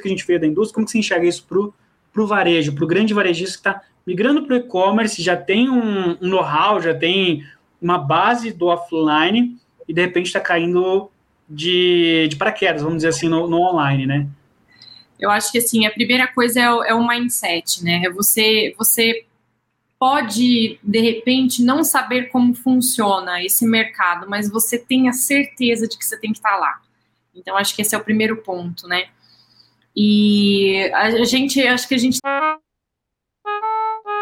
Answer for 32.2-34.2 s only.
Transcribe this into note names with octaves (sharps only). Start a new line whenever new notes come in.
C#4
D#4
G#4
A4
G#4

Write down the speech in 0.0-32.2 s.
que a gente veio da indústria, como que você enxerga isso para o para o varejo, para o grande varejista que está migrando para o e-commerce, já tem um, um know-how, já tem uma base do offline e de repente está caindo de, de paraquedas, vamos dizer assim, no, no, online, né? Eu acho que assim, a primeira coisa é o, é o mindset, né? É você, você pode, de repente, não saber como funciona esse mercado, mas você tem a certeza de que você tem que estar lá. Então, acho que esse é o primeiro ponto, né? E a gente, acho que a gente